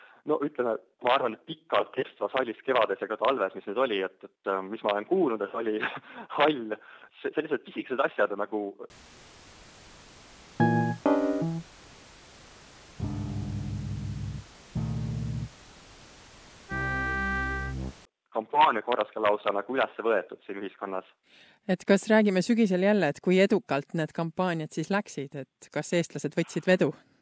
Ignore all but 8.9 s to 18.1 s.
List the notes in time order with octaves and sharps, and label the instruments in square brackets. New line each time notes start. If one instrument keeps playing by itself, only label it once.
[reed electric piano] A#2 E3 G#5 G#6
C#4 D4 G4 B4 D#5
E3
[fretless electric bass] G1 C2 G#2 D4
C2 A#2 D#3 A3
[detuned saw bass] C2 [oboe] G4